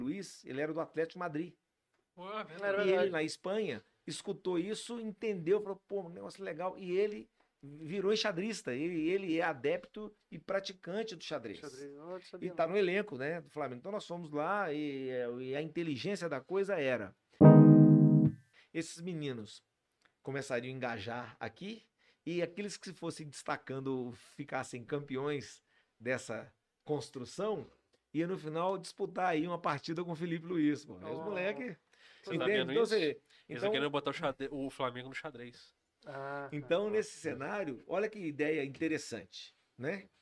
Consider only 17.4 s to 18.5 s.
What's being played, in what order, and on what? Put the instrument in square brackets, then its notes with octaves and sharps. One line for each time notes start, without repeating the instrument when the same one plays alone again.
[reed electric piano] D3 D#3 G#3 B3 D#4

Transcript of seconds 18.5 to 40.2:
esses meninos começariam a engajar aqui e aqueles que se fossem destacando, ficassem campeões dessa construção, ia no final disputar aí uma partida com o Felipe Luiz. Pô. Aí os Oh. moleque, Você tá entende? Então, isso? você, Eles então, querendo botar o, xadre- o Flamengo no xadrez. Ah, então, ah, nesse cenário, olha que ideia interessante, né?